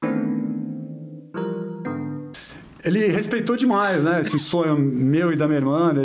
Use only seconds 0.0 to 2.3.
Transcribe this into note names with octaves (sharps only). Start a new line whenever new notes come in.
D#3 E3 A3 B3 C4 D4
E3 F3 G3 A#4
G#2 D3 B3